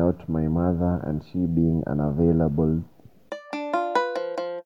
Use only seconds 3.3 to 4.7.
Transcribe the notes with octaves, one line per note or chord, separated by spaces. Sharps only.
D5
D4
F4
B4
F3
F3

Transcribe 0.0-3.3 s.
out my mother and she being unavailable